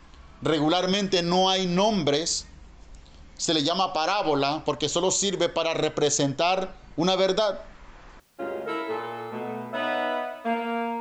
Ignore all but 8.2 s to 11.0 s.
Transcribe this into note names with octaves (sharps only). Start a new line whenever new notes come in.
D2 G2 G#3 C#4 F4
E4 A4 A#4
A#2 A4
B2 A3
B3 D#4 B4 C#5 E5
A#3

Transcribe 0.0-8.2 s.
regularmente no hay nombres, se le llama parábola porque solo sirve para representar una verdad.